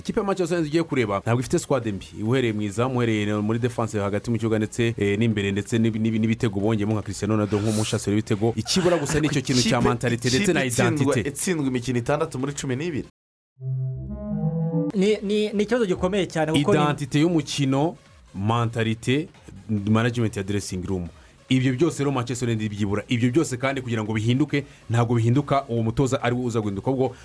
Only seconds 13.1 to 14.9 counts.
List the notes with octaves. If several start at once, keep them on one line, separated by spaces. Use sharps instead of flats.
C3
C2
G#3
D#3
E3
E3
D4